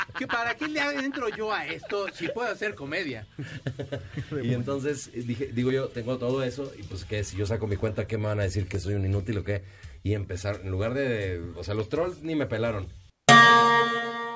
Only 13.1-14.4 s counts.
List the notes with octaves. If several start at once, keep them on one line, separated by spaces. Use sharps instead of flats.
A#3